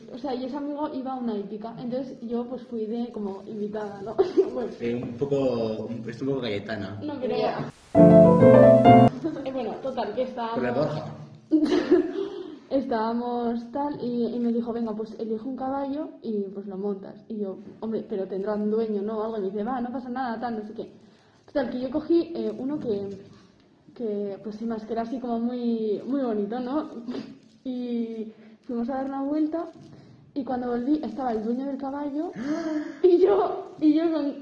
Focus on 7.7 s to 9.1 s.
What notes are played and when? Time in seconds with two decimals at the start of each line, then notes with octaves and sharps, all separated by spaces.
7.95 G2 D3 F3 A3 E5
8.10 E5
8.25 B4
8.39 B2 A3 C4 C5
8.54 D5
8.62 E5
8.85 B2 A3 C4 F5